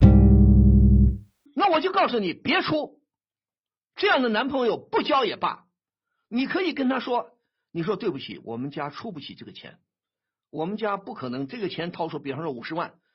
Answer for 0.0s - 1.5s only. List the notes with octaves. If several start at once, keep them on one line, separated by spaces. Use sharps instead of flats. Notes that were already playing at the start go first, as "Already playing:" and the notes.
C2 G#2 G3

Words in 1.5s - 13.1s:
那我就告诉你，别出，这样的男朋友不交也罢。你可以跟他说，你说对不起，我们家出不起这个钱，我们家不可能这个钱掏出，比方说五十万，